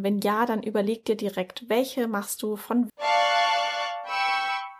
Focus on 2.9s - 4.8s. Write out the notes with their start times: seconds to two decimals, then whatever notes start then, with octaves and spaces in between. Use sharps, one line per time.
3.00 D5 F5 A5 C#6 F#6
4.08 G5 B5 C#6 E6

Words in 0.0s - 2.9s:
Wenn ja, dann überleg dir direkt, welche machst du, von